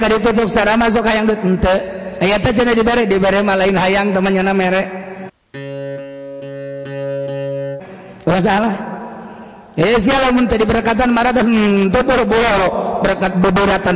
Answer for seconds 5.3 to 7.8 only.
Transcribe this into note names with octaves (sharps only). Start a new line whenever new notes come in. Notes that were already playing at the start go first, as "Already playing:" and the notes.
C#3
C#3
C#3
C#3
C#3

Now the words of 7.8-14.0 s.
Orang salah. Eh sia lamun tadi berkatan marah dan hmm topor boloro berkat beberatan